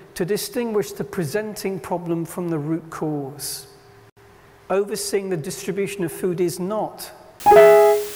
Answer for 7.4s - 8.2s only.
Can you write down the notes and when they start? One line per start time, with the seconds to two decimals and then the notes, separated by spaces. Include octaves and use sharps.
7.46 G#5
7.51 G#4
7.56 E5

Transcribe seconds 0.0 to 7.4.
to distinguish the presenting problem from the root cause. Overseeing the distribution of food is not,